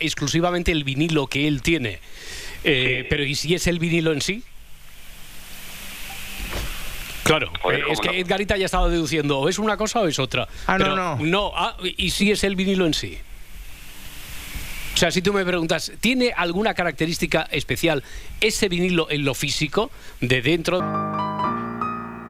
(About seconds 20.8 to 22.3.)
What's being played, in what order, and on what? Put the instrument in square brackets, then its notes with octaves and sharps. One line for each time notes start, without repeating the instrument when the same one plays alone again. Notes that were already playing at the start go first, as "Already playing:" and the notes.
Already playing: [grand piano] G#1 G#2 D#3 D6
D6
D6
B5
B5
A#1 A#2 D6
D#6